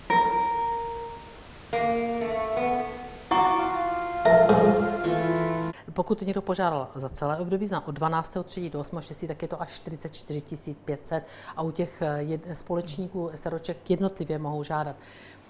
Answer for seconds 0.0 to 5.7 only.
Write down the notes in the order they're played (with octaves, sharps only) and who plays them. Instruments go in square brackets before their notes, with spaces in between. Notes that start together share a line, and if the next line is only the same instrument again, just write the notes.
[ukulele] A#4
[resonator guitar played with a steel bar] A#3
A3
B3
[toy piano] E4 F#5 C#6 [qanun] F#4 A5 D6
[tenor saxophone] F4
[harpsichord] A#4 [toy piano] E5
[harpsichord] G#2
[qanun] E3 F4 [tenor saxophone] A3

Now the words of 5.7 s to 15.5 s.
pokud někdo požádal za celé období, od 12. 3. do 8. 6. tak je to až 44 500 a u těch společníků SROček jednotlivě mohou žádat.